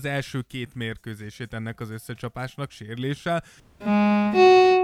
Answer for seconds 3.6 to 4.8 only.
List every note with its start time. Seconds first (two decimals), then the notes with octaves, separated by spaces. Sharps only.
3.83 G#3
4.36 F#4